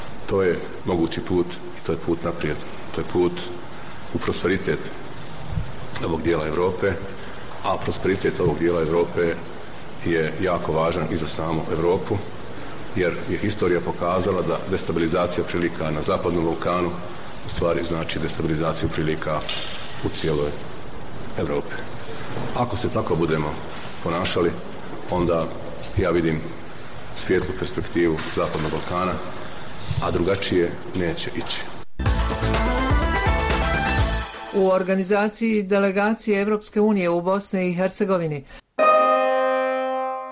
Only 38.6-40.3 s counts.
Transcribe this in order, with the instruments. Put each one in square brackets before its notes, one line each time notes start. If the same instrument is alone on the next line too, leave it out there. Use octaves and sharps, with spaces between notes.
[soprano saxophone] C4 [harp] D#5 D#6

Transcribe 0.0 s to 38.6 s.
To je mogući put i to je put naprijed. To je put u prosperitet ovog dijela Europe, a prosperitet ovog dijela Europe je jako važan i za samu Europu, jer je historija pokazala da destabilizacija prilika na Zapadnom Balkanu u stvari znači destabilizaciju prilika u cijeloj Europi. Ako se tako budemo ponašali, onda ja vidim svijetlu perspektivu Zapadnog Balkana, a drugačije neće ići. U organizaciji delegacije Europske unije u Bosni i Hercegovini